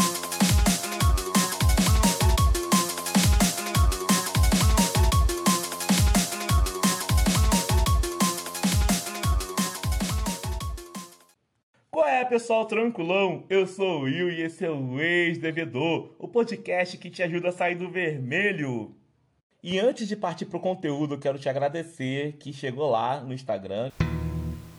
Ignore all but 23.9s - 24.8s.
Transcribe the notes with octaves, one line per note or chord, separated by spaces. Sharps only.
D#2 A#2 E3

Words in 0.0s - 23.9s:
Pessoal, tranquilão? Eu sou o Will e esse é o Ex-Devedor, o podcast que te ajuda a sair do vermelho. E antes de partir pro conteúdo, eu quero te agradecer que chegou lá no Instagram,